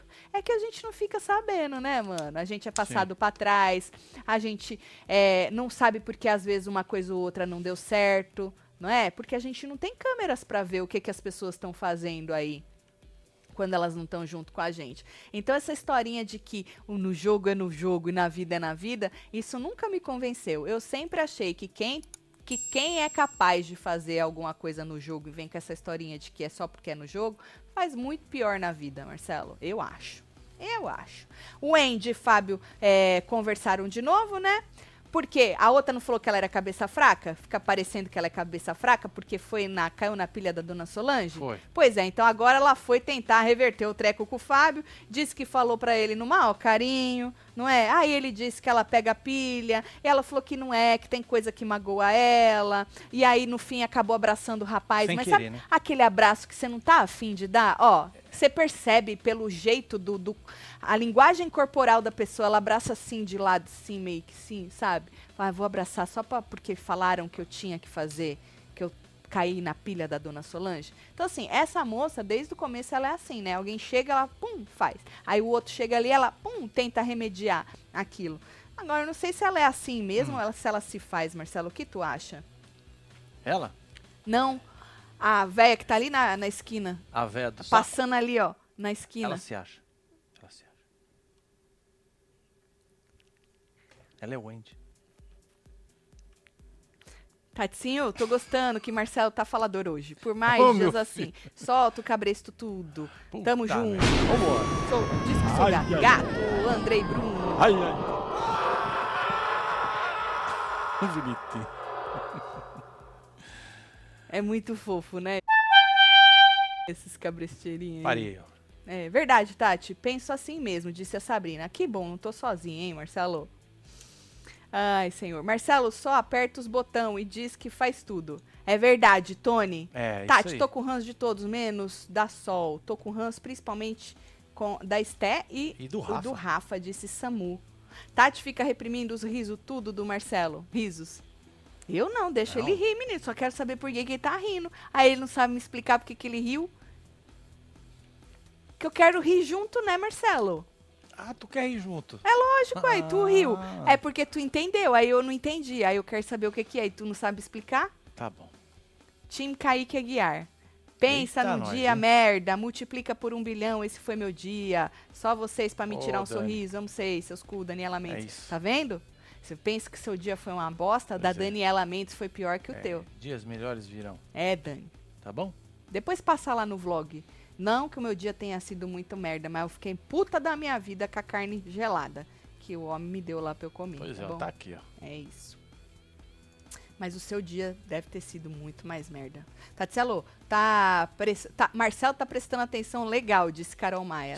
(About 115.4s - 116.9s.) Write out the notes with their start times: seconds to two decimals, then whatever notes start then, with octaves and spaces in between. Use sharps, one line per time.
115.48 A5
115.71 G5
115.93 G5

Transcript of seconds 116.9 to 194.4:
Esses cabresteirinhos. Parei, ó. É verdade, Tati. Penso assim mesmo, disse a Sabrina. Que bom, não tô sozinha, hein, Marcelo? Ai, senhor. Marcelo, só aperta os botão e diz que faz tudo. É verdade, Tony. É, isso Tati, aí. tô com ranço de todos, menos da Sol. Tô com ranço principalmente com, da Esté e, E do Rafa. do Rafa, disse Samu. Tati fica reprimindo os risos tudo do Marcelo. Risos. Eu não, deixa Não. ele rir, menino. Só quero saber por que, que ele tá rindo. Aí ele não sabe me explicar por que, que ele riu. Que eu quero rir junto, né, Marcelo? Ah, tu quer ir junto? É lógico, aí tu Ah. riu. É porque tu entendeu, aí eu não entendi. Aí eu quero saber o que, que é e tu não sabe explicar? Tá bom. Time Kaique Aguiar. Pensa Eita, no nós, dia hein? merda, multiplica por um bilhão, esse foi meu dia. Só vocês pra me Ô, tirar um Dani. sorriso, amo vocês, seus cu, Daniela Mendes. isso. Tá vendo? Você pensa que seu dia foi uma bosta, da Pois é. Daniela Mendes foi pior que o É, teu. Dias melhores virão. É, Dani. Tá bom? Depois passa lá no vlog. Não que o meu dia tenha sido muito merda, mas eu fiquei puta da minha vida com a carne gelada que o homem me deu lá pra eu comer. Pois tá é, bom? tá aqui, ó. É isso. Mas o seu dia deve ter sido muito mais merda. Tatielo, tá, pres- tá Marcelo tá prestando atenção legal, disse Carol Maia.